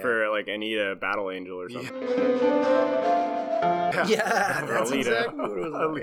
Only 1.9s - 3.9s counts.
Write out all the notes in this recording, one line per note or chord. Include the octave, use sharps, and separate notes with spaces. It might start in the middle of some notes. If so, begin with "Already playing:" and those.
Already playing: C4
B3
B4
C4
B3
B4
D4
D5
D4 C5
E4
D4 D5
E5
A3 F5
F5
E5
F3 F5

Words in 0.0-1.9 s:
going for like Anita Battle Angel or something.